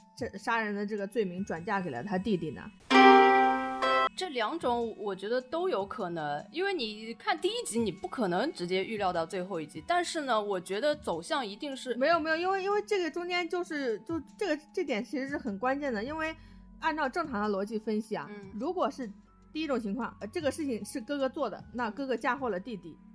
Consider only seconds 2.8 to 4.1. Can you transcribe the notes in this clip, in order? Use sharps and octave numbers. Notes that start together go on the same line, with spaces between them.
C4 G4 A#4
C5 E5